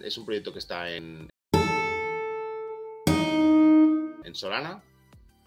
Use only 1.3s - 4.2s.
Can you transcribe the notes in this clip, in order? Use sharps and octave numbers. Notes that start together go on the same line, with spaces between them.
A4
D#4